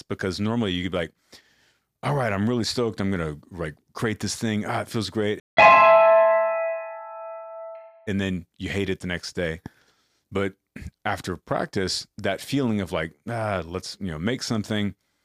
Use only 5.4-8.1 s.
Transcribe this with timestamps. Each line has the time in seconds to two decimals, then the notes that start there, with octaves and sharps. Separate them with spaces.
5.58 E5 G#5 A5 C6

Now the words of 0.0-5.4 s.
Because normally you could be like, all right, I'm really stoked. I'm to like create this thing. Ah, it feels great.